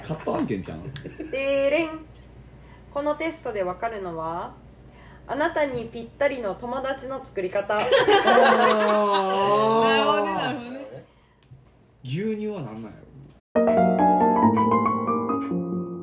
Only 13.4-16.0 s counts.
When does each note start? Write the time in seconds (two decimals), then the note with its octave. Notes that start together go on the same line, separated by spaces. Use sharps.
13.55 A#3 D#5
13.67 E5
13.77 F#3 F5
13.99 D4 G#5
14.20 A#3 A5
14.36 B5
14.42 A2 A#5
14.57 B5
14.64 A#3
14.71 C6
14.85 A#3 C#6
15.07 A#3 D6
15.29 C#4 D#6
15.51 F3
15.72 F3